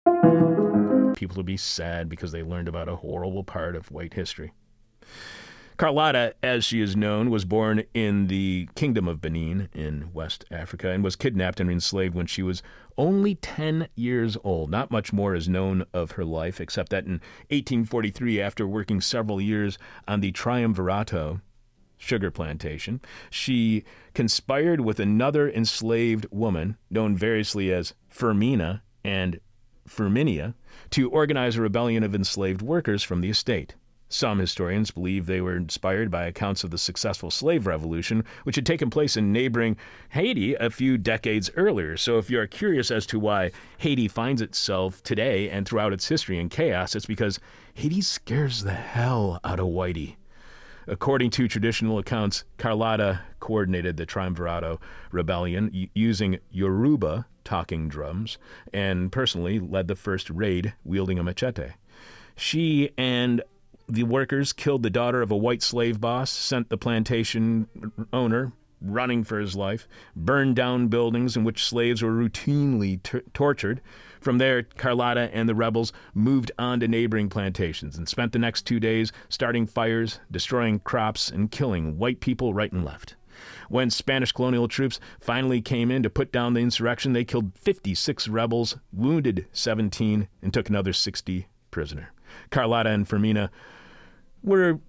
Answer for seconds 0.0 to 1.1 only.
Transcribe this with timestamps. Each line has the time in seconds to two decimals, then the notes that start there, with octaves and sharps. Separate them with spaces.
0.06 F4
0.23 E3
0.40 E3
0.57 G#3
0.73 G#2
0.90 C4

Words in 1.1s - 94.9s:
people to be sad because they learned about a horrible part of white history. Carlotta, as she is known, was born in the Kingdom of Benin in West Africa and was kidnapped and enslaved when she was only 10 years old. Not much more is known of her life, except that in 1843, after working several years on the Triumvirato sugar plantation, she conspired with another enslaved woman, known variously as Fermina and Firminia, to organize a rebellion of enslaved workers from the estate. Some historians believe they were inspired by accounts of the successful slave revolution, which had taken place in neighboring Haiti a few decades earlier. So, if you are curious as to why Haiti finds itself today and throughout its history in chaos, it's because Haiti scares the hell out of Whitey. According to traditional accounts, Carlotta coordinated the Triumvirato rebellion using Yoruba talking drums and personally led the first raid wielding a machete. She and the workers killed the daughter of a white slave boss, sent the plantation owner running for his life, burned down buildings in which slaves were routinely t- tortured. From there, Carlotta and the rebels moved on to neighboring plantations and spent the next two days starting fires, destroying crops, and killing white people right and left. When Spanish colonial troops finally came in to put down the insurrection, they killed 56 rebels, wounded 17, and took another 60 prisoner. Carlotta and Fermina were